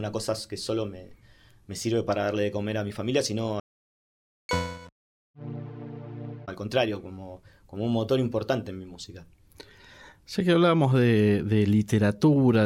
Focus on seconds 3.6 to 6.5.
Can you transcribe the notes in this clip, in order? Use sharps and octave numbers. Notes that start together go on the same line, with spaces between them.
F2 B4 C#7
A#2 D3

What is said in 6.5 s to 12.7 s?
al contrario, como, como un motor importante en mi música. Ya que hablábamos de, literatura,